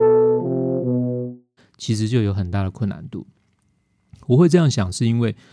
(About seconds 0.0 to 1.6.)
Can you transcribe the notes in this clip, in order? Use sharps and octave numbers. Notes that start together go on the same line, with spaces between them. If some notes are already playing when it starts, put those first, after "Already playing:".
Already playing: B2 A4
C3 F3
B2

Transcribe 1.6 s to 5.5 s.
其实就有很大的困难度。我会这样想，是因为